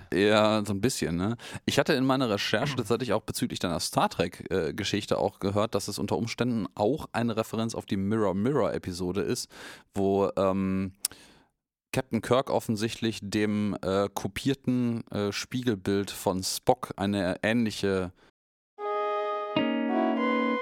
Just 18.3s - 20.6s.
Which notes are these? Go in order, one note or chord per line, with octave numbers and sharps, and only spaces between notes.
G#4 D#5
A#3 C#4 D#4
E4 F#4
B4 C6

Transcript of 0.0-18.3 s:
Ja, so ein bisschen, ne? Ich hatte in meiner Recherche tatsächlich auch bezüglich deiner Star Trek-Geschichte auch gehört, dass es unter Umständen auch eine Referenz auf die Mirror Mirror-Episode ist, wo ähm, Captain Kirk offensichtlich dem äh, kopierten äh, Spiegelbild von Spock eine ähnliche